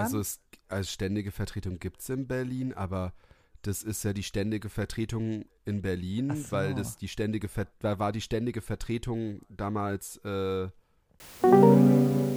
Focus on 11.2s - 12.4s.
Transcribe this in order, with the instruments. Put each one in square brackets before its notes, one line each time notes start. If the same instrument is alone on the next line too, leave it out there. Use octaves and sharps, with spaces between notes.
[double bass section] C#3 G3 B3 [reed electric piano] F#4
[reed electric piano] G4
A#4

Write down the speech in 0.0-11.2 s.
Also es als ständige Vertretung gibt's in Berlin, aber das ist ja die ständige Vertretung in Berlin, so. weil das die ständige Ver war die ständige Vertretung damals äh,